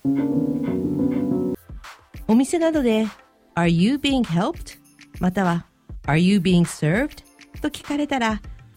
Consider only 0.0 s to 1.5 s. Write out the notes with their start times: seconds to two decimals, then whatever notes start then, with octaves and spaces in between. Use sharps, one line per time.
0.04 C#3 C#4
0.18 A#3 D4
0.31 D#2 B3 C#4
0.52 A#3
0.68 F#2
0.84 D3
0.99 F#3 B3 C#4
1.14 G2
1.31 F#3